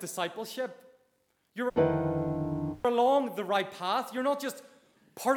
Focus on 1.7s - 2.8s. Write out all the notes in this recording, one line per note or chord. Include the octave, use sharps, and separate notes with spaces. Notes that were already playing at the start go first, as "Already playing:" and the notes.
F2 D3 D#3 E4 B4 D#5